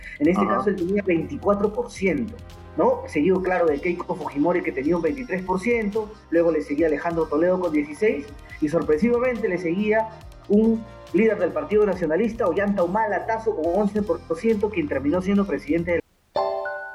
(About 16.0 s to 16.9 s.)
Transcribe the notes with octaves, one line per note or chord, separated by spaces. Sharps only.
G4 D5 E5 G5 A5 C6
F#6